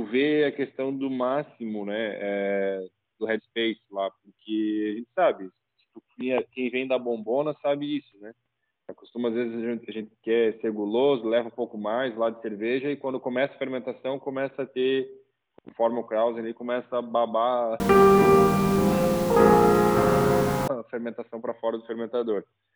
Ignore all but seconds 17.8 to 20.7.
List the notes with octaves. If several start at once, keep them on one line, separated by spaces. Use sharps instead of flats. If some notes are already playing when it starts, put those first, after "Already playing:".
Already playing: G1 G2 D#3 G3 A#3
G4
G1 G2 D#3 G3 A#3 G4
A#1 G#2 F3 C4
A#4
A#1 G#2 F3 C4 G#4
G1 F2 C#3 G3 C4